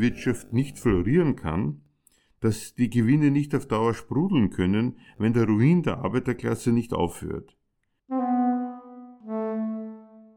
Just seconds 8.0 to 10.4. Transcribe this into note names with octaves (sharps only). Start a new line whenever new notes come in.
C4
B3
A3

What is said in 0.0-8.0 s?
Wirtschaft nicht florieren kann, dass die Gewinne nicht auf Dauer sprudeln können, wenn der Ruin der Arbeiterklasse nicht aufhört.